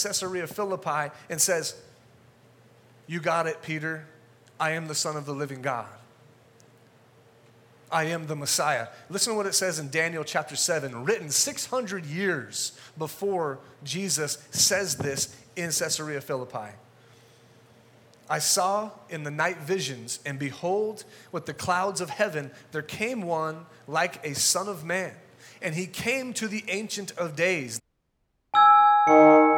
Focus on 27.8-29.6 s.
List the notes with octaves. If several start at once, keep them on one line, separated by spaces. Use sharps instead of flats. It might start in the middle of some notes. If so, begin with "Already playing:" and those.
G#5 E6 G#6
D#3 C#7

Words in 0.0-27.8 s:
Caesarea Philippi, and says, You got it, Peter. I am the Son of the living God. I am the Messiah. Listen to what it says in Daniel chapter 7, written 600 years before Jesus says this in Caesarea Philippi. I saw in the night visions, and behold, with the clouds of heaven, there came one like a son of man. And he came to the Ancient of Days,